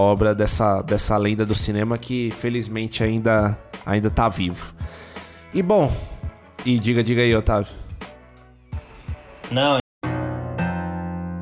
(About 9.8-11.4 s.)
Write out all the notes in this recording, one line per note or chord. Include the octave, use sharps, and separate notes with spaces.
B1 F2 F#3 D#4 C#5
F2 F3 A4 G5 A#5 E7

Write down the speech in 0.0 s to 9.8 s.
obra dessa, dessa lenda do cinema que felizmente ainda ainda tá vivo. E bom, e diga, diga aí, Otávio. Não,